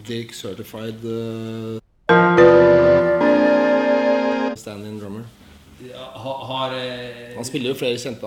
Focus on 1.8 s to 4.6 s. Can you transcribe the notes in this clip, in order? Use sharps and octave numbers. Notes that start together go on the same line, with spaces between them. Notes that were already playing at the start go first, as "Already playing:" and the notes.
F3 A#4 D#5
E2 C3 B3 F4 B4 D5
A#3 C4 D4 G#4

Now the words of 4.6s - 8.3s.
stand-in drummer. Ja, Har... eh, Han spiller jo flere kjente